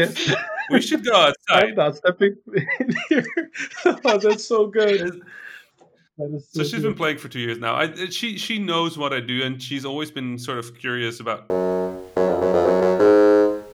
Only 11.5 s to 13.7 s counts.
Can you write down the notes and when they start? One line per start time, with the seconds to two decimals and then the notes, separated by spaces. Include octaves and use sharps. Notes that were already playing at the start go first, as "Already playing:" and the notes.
Already playing: F#2
12.16 F#2
12.28 F2
12.41 F#2
12.54 F2
12.65 F#2
12.81 F#2
12.99 G#2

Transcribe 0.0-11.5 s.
Yes. We should go I'm outside." not stepping in here. oh, that's so good. That So so she's been playing for two years now. I, she she knows what I do, and she's always been sort of curious about